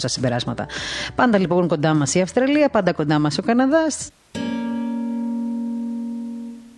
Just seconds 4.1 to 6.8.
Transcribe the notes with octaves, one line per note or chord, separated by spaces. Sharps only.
A#3 C#4 D5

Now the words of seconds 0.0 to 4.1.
σας συμπεράσματα. Πάντα λοιπόν κοντά μας η Αυστραλία, πάντα κοντά μας ο Καναδάς.